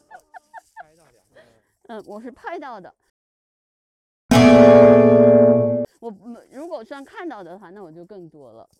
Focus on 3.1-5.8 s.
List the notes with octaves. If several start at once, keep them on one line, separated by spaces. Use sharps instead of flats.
A#2 A3 B3 G#4 D5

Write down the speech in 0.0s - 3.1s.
拍到两个。嗯，我是拍到的。